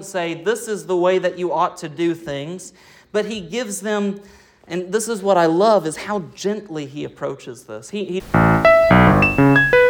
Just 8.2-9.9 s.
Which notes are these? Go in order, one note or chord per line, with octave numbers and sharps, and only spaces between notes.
A1
E5
B1
G1
E7
C#3
G#6
B4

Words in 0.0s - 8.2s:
say, This is the way that you ought to do things. But he gives them, and this is what I love, is how gently he approaches this. He, he